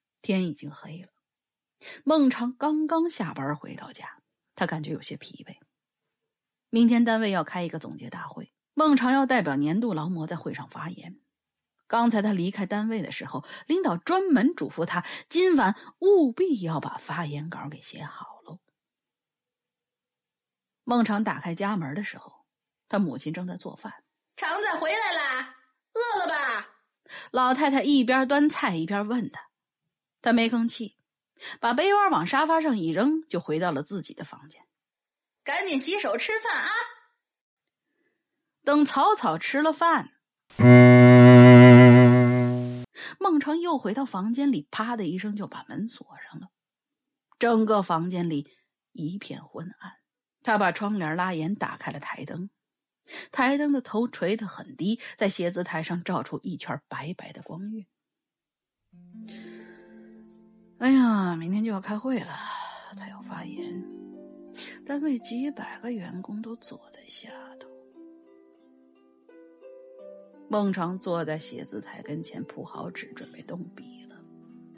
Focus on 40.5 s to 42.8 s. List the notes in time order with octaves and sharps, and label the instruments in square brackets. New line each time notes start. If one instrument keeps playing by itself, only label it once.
[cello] B2